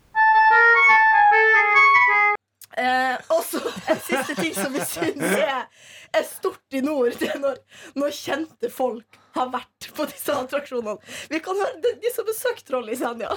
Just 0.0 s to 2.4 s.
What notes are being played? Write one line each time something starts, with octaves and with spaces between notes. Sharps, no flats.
A5
A5
A#4
C#6
A5
G#5
A4
G#4
C#6
B5
G#4